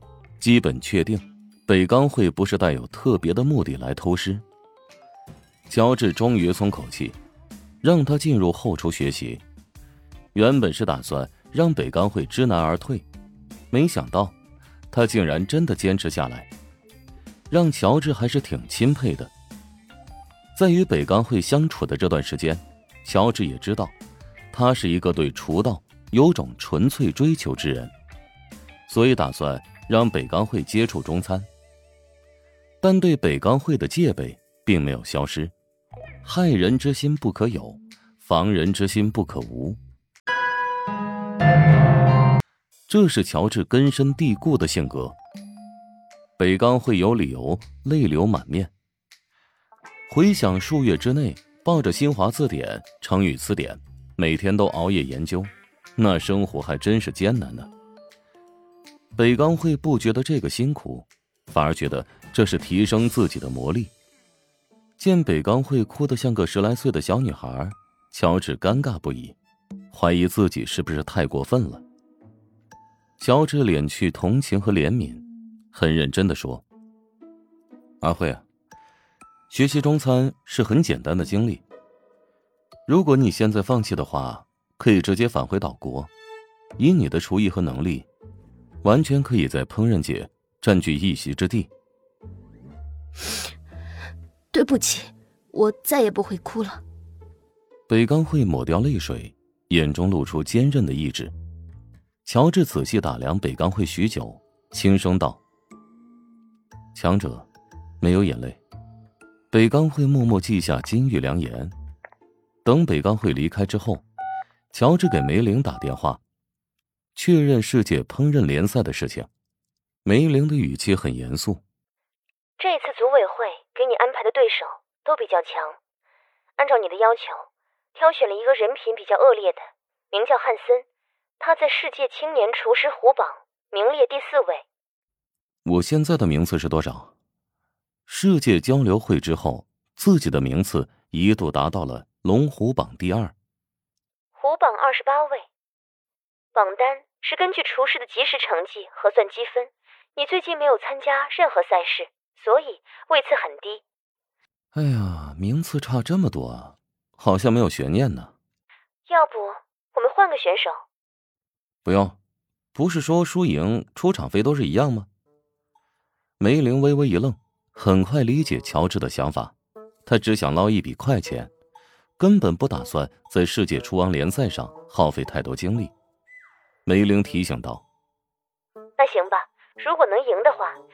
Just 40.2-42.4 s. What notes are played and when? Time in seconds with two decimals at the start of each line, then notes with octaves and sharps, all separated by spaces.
40.27 B4 B5 F#6 G#6
40.87 G#3
41.40 G#1 F2 D3 F5 A6 C#7
41.68 G1 C#2 C3
42.07 G5 A#5 C6